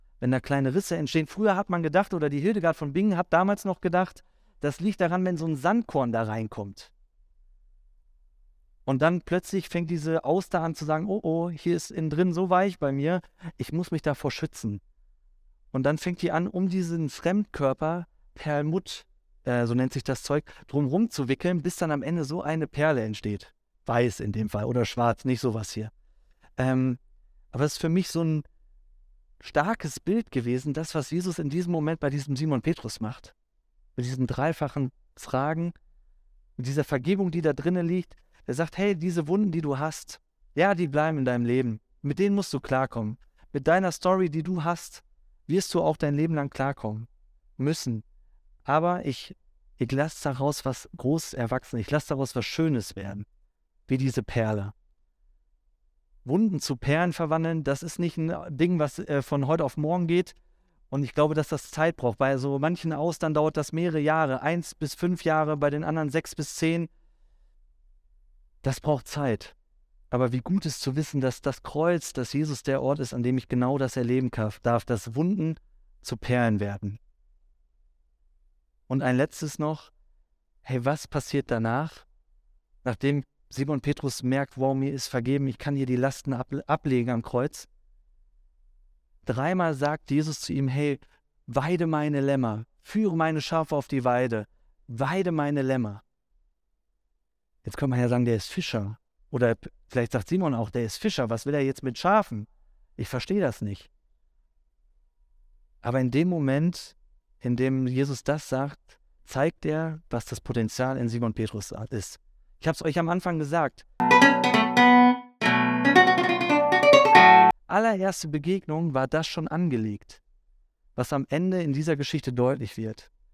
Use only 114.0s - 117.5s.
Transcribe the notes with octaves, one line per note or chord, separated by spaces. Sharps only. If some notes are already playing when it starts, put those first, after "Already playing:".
Already playing: B2 F#3 A3
B4
C#4
B3
A3
B3
B2 F#3 A3
C#4
F#4
F#4
F4
F#4
F4
F4
D4
F#4
D5
C#5
A4
A2 F#3 A3 F#4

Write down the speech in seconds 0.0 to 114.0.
Wenn da kleine Risse entstehen. Früher hat man gedacht, oder die Hildegard von Bingen hat damals noch gedacht, das liegt daran, wenn so ein Sandkorn da reinkommt. Und dann plötzlich fängt diese Auster an zu sagen, oh oh, hier ist innen drin so weich bei mir, ich muss mich davor schützen. Und dann fängt die an, um diesen Fremdkörper Perlmutt äh, so nennt sich das Zeug, drumherum zu wickeln, bis dann am Ende so eine Perle entsteht. Weiß in dem Fall oder schwarz, nicht sowas hier. Ähm, aber es ist für mich so ein starkes Bild gewesen, das, was Jesus in diesem Moment bei diesem Simon Petrus macht. Mit diesen dreifachen Fragen, mit dieser Vergebung, die da drinnen liegt. Er sagt, hey, diese Wunden, die du hast, ja, die bleiben in deinem Leben. Mit denen musst du klarkommen. Mit deiner Story, die du hast, wirst du auch dein Leben lang klarkommen müssen. Aber ich, ich lasse daraus was Großes erwachsen. Ich lasse daraus was Schönes werden. Wie diese Perle. Wunden zu Perlen verwandeln, das ist nicht ein Ding, was äh, von heute auf morgen geht. Und ich glaube, dass das Zeit braucht. Bei so manchen Austern dauert das mehrere Jahre, eins bis fünf Jahre, bei den anderen sechs bis zehn. Das braucht Zeit. Aber wie gut ist zu wissen, dass das Kreuz, dass Jesus der Ort ist, an dem ich genau das erleben darf, dass Wunden zu Perlen werden. Und ein letztes noch, hey, was passiert danach? Nachdem Simon Petrus merkt, wow, mir ist vergeben, ich kann hier die Lasten ab ablegen am Kreuz. Dreimal sagt Jesus zu ihm, hey, weide meine Lämmer, führe meine Schafe auf die Weide, weide meine Lämmer. Jetzt könnte man ja sagen, der ist Fischer. Oder vielleicht sagt Simon auch, der ist Fischer. Was will er jetzt mit Schafen? Ich verstehe das nicht. Aber in dem Moment, in dem Jesus das sagt, zeigt er, was das Potenzial in Simon Petrus ist. Ich habe es euch am Anfang gesagt.